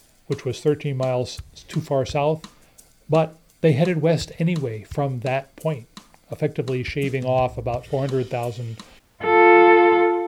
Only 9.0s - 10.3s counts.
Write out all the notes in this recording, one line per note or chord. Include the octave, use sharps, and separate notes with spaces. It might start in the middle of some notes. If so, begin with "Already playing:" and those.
F4 A4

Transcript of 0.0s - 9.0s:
which was 13 miles too far south, but they headed west anyway from that point, effectively shaving off about 400,000